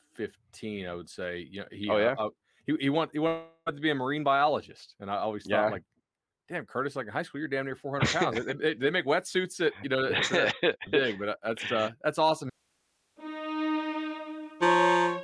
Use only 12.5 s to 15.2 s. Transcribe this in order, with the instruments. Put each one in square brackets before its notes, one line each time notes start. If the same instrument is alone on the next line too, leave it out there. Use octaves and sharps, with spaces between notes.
[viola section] D#4
[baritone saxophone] F3 [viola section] C#5 [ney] A#5